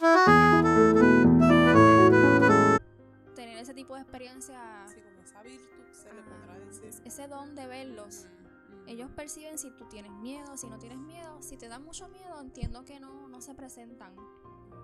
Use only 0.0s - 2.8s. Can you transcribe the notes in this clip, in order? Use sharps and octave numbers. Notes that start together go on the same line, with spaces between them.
E4
F#4
E2 G#4
E4
A4
A3
A4
B2 B4
E2
E5
E4 D5
B4
A2 C#5
F#4
B4
C#4
B4
G#3 A4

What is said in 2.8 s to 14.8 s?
tener ese tipo de experiencia. Sí, como esa virtud se le podrá decir. Ese don de verlos. Ellos perciben si tú tienes miedo, si no tienes miedo. Si te dan mucho miedo, entiendo que no, no se presentan.